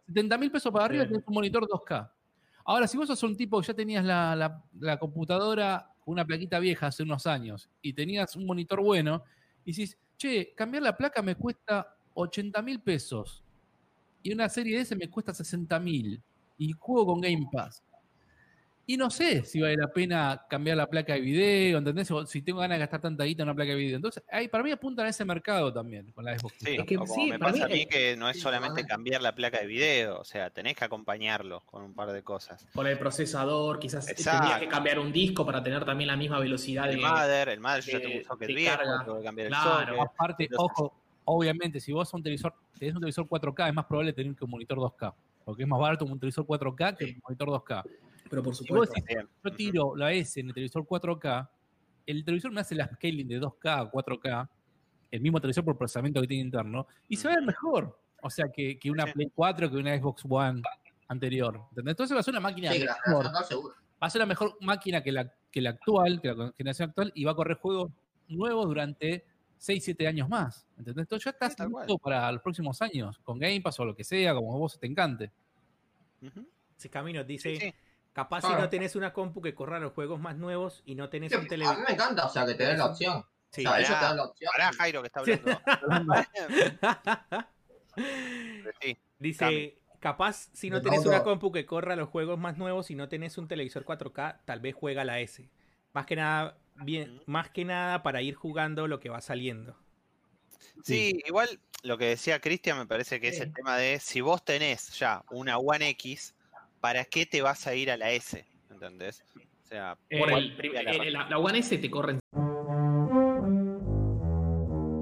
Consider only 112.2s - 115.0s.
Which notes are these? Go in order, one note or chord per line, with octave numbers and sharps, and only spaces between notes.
D3
D3
C4
G3
G#1
E2
D#2